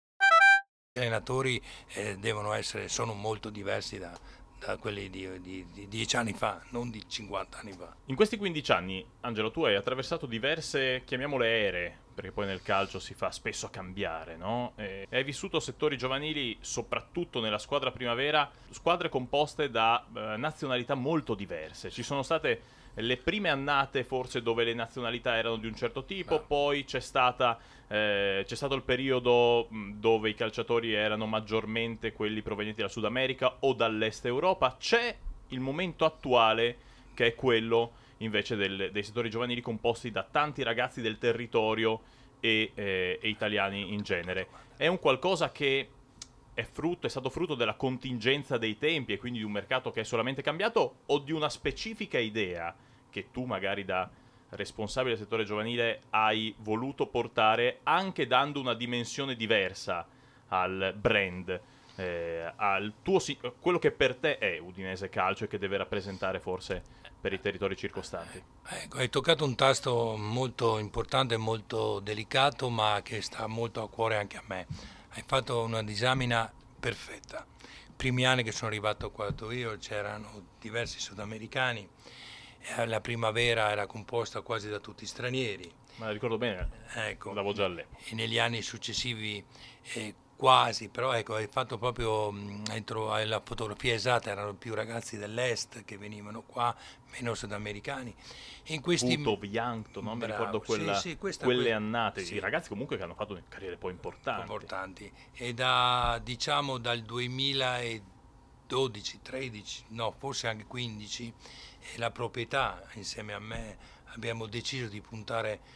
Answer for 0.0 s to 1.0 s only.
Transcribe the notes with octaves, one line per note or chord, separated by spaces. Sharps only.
G5
E5
G5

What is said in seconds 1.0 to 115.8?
gli allenatori eh, devono essere, sono molto diversi da, da quelli di, di, di, dieci anni fa, non di 50 anni fa. In questi 15 anni, Angelo, tu hai attraversato diverse, chiamiamole ere, perché poi nel calcio si fa spesso cambiare, no? E hai vissuto settori giovanili, soprattutto nella squadra primavera, squadre composte da eh, nazionalità molto diverse. Ci sono state le prime annate forse dove le nazionalità erano di un certo tipo, no. poi c'è, stata, eh, c'è stato il periodo dove i calciatori erano maggiormente quelli provenienti dal Sud America o dall'Est Europa, c'è il momento attuale che è quello invece del, dei settori giovanili composti da tanti ragazzi del territorio e, eh, e italiani in genere. È un qualcosa che è, frutto, è stato frutto della contingenza dei tempi e quindi di un mercato che è solamente cambiato o di una specifica idea che tu magari da responsabile del settore giovanile hai voluto portare anche dando una dimensione diversa al brand, eh, al tuo, quello che per te è Udinese Calcio e che deve rappresentare forse per i territori circostanti. Ecco, hai toccato un tasto molto importante, molto delicato, ma che sta molto a cuore anche a me hai fatto una disamina perfetta. I primi anni che sono arrivato qua io c'erano diversi sudamericani, la primavera era composta quasi da tutti stranieri. Ma la ricordo bene, ecco, andavo già lì. E negli anni successivi eh, quasi, però ecco, hai fatto proprio entro la fotografia esatta, erano più ragazzi dell'est che venivano qua, meno sudamericani. In questi Puto, Bianco, non mi ricordo quella, sì, sì, quelle que... annate, sì. i ragazzi comunque che hanno fatto carriere poi importanti. Importanti. E da, diciamo dal 2012, 13, no, forse anche 15, la proprietà insieme a me abbiamo deciso di puntare